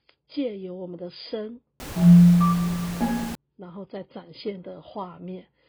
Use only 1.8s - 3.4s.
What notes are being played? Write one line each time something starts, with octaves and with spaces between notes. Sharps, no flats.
F3
D6
A#3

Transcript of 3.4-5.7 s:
然后再展现的画面。